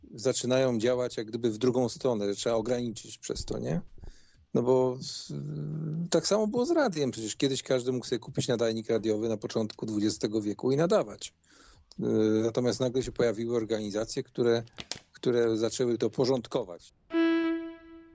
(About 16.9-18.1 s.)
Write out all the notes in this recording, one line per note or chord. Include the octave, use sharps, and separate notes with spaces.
E4